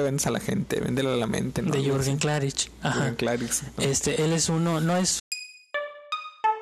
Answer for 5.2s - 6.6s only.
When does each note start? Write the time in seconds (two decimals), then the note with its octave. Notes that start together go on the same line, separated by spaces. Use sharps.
5.32 D#7
5.74 D5
6.12 D#6
6.44 A4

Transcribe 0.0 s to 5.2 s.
vendes a la gente, véndele a la mente. ¿no? de Jürgen. Klarich. Ajá. Klarich, ¿no? Este, él es uno, no es